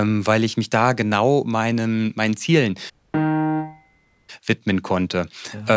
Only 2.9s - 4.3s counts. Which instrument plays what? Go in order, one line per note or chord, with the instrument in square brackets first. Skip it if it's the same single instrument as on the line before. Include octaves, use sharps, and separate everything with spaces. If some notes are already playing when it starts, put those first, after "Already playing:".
[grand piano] D#3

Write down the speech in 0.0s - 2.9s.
ähm, weil ich mich da genau meinen, meinen Zielen